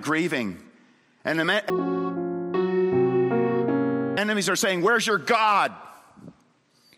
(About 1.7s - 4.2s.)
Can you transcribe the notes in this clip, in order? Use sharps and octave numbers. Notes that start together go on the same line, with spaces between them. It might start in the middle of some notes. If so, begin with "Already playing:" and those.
Already playing: F3 A3 F#4
C#4
F4
F#3 F#4
C3
A#3
C#4